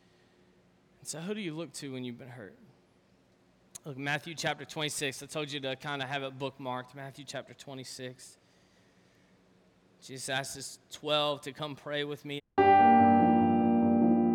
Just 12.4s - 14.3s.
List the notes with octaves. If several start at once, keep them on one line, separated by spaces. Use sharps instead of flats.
G2 G4
A#3
G2
F3
G2
A#3
G2
F3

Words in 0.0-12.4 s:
And so, who do you look to when you've been hurt? Look, Matthew chapter 26. I told you to kind of have it bookmarked. Matthew chapter 26. Jesus asks his 12 to come pray with me.